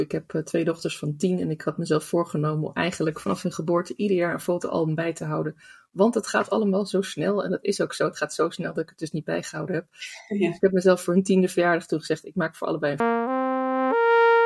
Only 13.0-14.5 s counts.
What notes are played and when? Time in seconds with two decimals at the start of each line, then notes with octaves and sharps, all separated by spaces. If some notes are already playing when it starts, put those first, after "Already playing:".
Already playing: A#3
13.27 C4
13.92 A#4